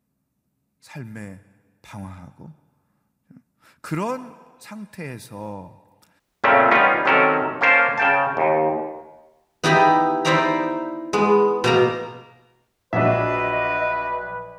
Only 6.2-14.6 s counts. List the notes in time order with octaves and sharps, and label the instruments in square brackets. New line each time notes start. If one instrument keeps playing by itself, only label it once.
[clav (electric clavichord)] A#2 C#3 A3 C4 C#4
G3 B3 C#4 D#4 F4
C3 D#3 F#3 C#4 A4 A#4
A#3 C#4 A#4 C5 A5
C#3 G5 A5
D#2
[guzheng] B3 D#4 E4 G4 D#5 B5
D#4 E4 C5 D5 E5 A#5
G#3 B3
B2 A#3 A#5
[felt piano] A#1 F#3 [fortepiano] D4 F#4 E5 [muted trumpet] B4 [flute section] D#5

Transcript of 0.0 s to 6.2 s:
삶에 방황하고 그런 상태에서